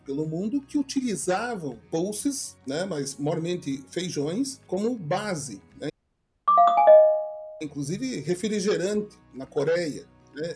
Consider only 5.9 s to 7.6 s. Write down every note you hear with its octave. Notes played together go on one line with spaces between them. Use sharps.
D6
F5
D#6
G#5
D#5